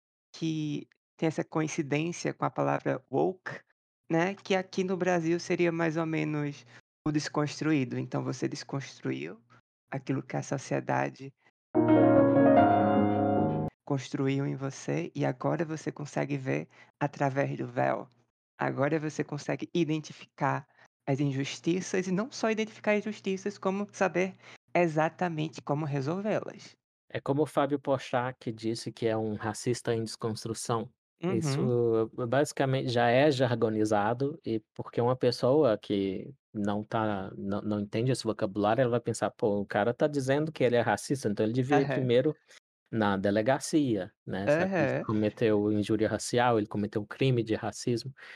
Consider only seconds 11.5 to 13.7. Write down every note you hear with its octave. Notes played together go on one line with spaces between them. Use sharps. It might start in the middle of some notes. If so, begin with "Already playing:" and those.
A#2 D#4
D#4
A#3 C#4
F4
C#2 C#5
C#3 A#3 C#5
D#5
G#2 F5
G#3 C#4
G#2
G#3 C#4
D#2